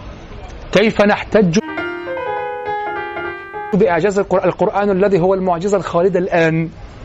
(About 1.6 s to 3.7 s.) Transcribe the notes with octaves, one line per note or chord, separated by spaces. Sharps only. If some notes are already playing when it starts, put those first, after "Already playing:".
Already playing: D#4
G4
F4
C5
B4
G#4
B4
G#4
F4
G4
F4
G4
G#4